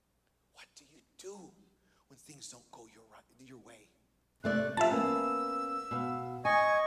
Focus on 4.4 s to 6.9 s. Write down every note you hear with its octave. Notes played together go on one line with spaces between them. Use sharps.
C3 A3 D5 F#6
F3 F4 G4 E5 A5 A#5
A#3 B3 C#4 E6
B2 F5
D#5 G#5 C#6 G#6